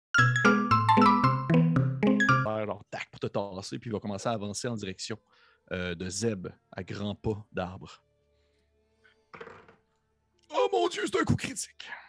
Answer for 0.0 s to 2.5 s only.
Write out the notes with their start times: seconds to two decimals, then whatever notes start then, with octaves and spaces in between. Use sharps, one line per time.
0.14 F6
0.18 B2 E6 G#6
0.36 G#6
0.45 G#3 B3 D6 F6
0.71 A2 C6 E6
0.89 A5 C6
0.97 G#3 B3 E6
1.06 B5 D6
1.24 C3 C6 E6
1.50 E3 B3
1.76 C3
2.03 G#3 C4
2.20 G#6
2.29 C3 D6 F6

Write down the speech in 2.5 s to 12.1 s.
alors tac, pour te tasser, puis il va commencer à avancer en direction euh, de Zeb à grands pas d'arbre. Oh mon dieu, c'est un coup critique!